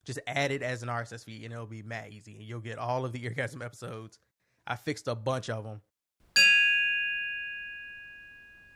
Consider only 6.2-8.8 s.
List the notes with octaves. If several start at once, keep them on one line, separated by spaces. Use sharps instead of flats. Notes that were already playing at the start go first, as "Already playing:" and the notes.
G#6 D#7 F7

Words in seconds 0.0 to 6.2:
Just add it as an RSS feed and it'll be mad easy and you'll get all of the Eargasm episodes. I fixed a bunch of them